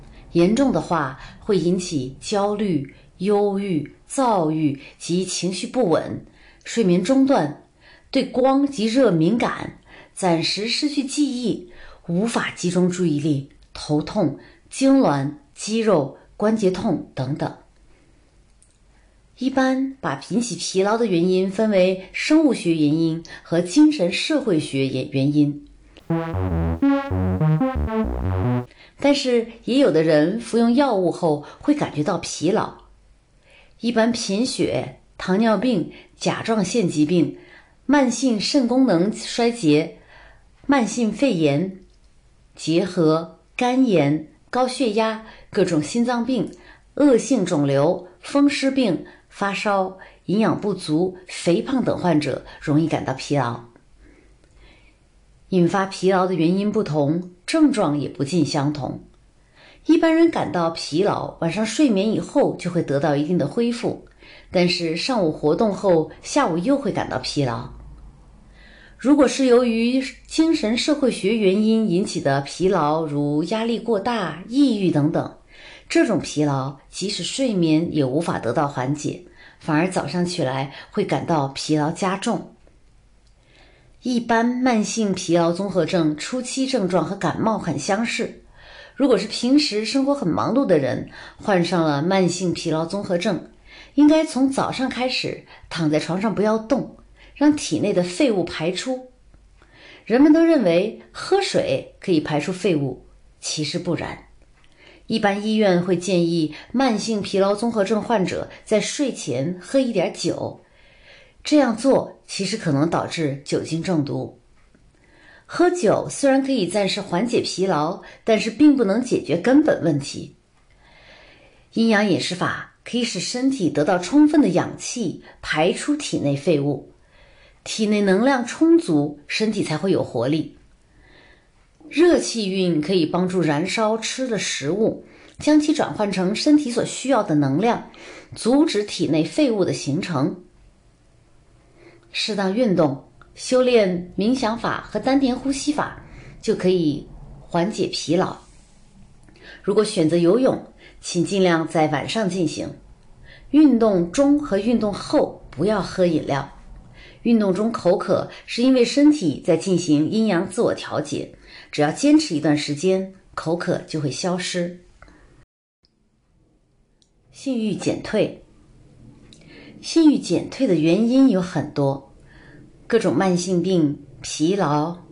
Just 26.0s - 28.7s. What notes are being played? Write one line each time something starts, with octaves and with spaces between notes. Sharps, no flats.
E3
F#2
E2
C#4
F#2
D#3
C4
D2
A3
B1
F#2
B2